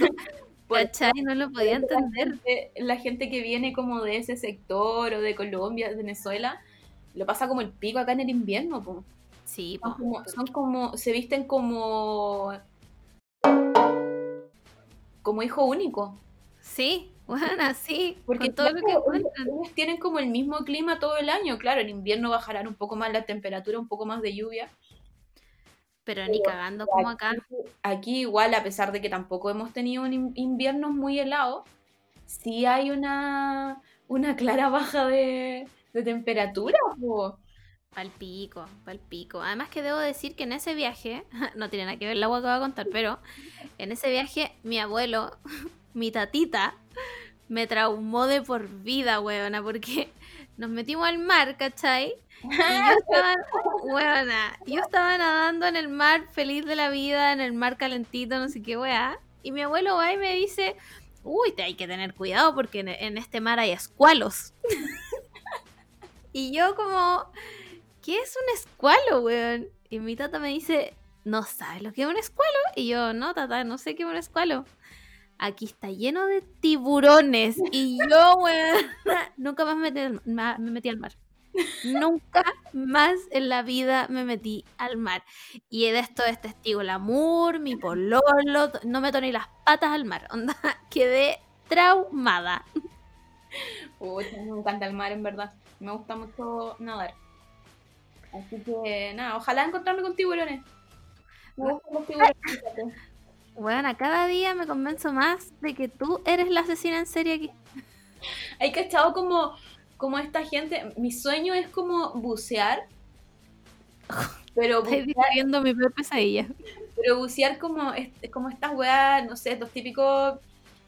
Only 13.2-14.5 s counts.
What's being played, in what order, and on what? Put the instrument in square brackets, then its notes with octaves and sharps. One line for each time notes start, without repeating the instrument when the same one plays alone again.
[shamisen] C#4 [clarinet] B4
[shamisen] D3 A#4 B5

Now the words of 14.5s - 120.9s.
como hijo único. sí, bueno, así, Porque todo lo que ellos tienen como el mismo clima todo el año. Claro, en invierno bajarán un poco más la temperatura, un poco más de lluvia. Pero ni cagando como acá. Aquí igual, a pesar de que tampoco hemos tenido un in- inviernos muy helados, sí hay una, una clara baja de, de temperatura. po. Pal pico, pal pico. Además que debo decir que en ese viaje, no tiene nada que ver el agua que voy a contar, pero en ese viaje mi abuelo, mi tatita, me traumó de por vida, weona, porque nos metimos al mar, ¿cachai? Y yo estaba, weona, yo estaba nadando en el mar feliz de la vida, en el mar calentito, no sé qué weá. Y mi abuelo va y me dice, uy, te hay que tener cuidado porque en, en este mar hay escualos. y yo como, ¿qué es un escualo, weón? Y mi tata me dice, ¿no sabes lo que es un escualo? Y yo, no, tata, no sé qué es un escualo. Aquí está lleno de tiburones. Y yo, weón, nunca más me metí al, me mar. Nunca más en la vida me metí al mar. Y de esto es testigo el amor, mi pololo. No meto ni las patas al mar. Onda, quedé traumada. Uy, me encanta el mar, en verdad. Me gusta mucho nadar. Así que, nada, ojalá encontrarme con tiburones. Me gustan los tiburones. Bueno, cada día me convenzo más de que tú eres la asesina en serie aquí. Hay cachado como, como esta gente. Mi sueño es como bucear. Pero Estoy bucear, describiendo mi peor pesadilla. pero bucear como, como estas weas, no sé, estos típicos.